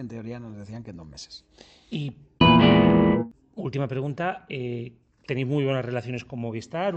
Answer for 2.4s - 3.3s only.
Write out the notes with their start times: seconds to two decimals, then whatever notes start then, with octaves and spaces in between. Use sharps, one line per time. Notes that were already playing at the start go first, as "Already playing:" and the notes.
2.41 A#1 E2 A#2 E3 B4
2.60 G#3 B3 D5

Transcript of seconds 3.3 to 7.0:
última pregunta, eh, tenéis muy buenas relaciones con Movistar.